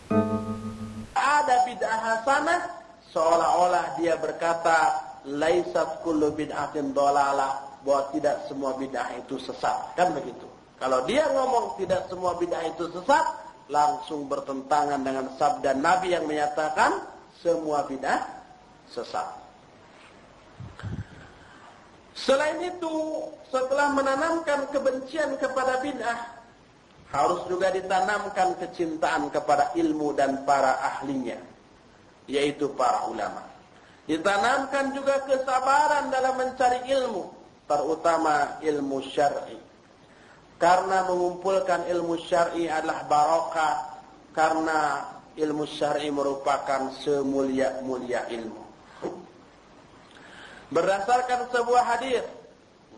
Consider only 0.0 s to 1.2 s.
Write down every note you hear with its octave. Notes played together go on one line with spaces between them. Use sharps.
G#2 A3 D#6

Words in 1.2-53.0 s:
ada bid'ah hasanah, seolah-olah dia berkata laisat kullu bid'atin dolalah, bahwa tidak semua bid'ah itu sesat. Kan begitu. Kalau dia ngomong tidak semua bid'ah itu sesat, langsung bertentangan dengan sabda Nabi yang menyatakan semua bid'ah sesat. Selain itu, setelah menanamkan kebencian kepada bid'ah, harus juga ditanamkan kecintaan kepada ilmu dan para ahlinya, yaitu para ulama. Ditanamkan juga kesabaran dalam mencari ilmu, terutama ilmu syar'i. Karena mengumpulkan ilmu syar'i adalah barokah, karena ilmu syar'i merupakan semulia-mulia ilmu. Berdasarkan sebuah hadis